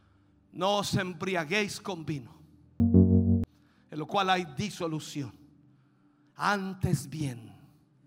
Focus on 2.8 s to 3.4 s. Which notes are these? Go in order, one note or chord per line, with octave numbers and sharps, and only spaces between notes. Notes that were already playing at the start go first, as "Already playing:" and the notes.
Already playing: F#2 A#3
F#2